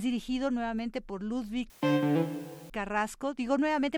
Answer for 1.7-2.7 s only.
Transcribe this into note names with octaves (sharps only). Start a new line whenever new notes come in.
D3 C5
D3
E3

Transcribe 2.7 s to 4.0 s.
Carrasco. Digo nuevamente